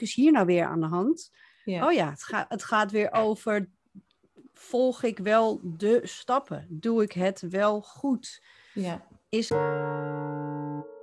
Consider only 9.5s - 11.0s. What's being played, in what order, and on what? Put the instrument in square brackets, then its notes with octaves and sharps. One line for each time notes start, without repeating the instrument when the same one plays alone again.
[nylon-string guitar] D3 [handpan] A#4 C#5